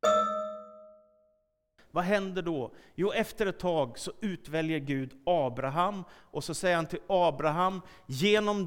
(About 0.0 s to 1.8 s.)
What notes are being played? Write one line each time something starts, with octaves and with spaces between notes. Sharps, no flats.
B4 D#5 D#6 E6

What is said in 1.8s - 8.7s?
Vad händer då? Jo, efter ett tag så utväljer Gud Abraham och så säger han till Abraham, genom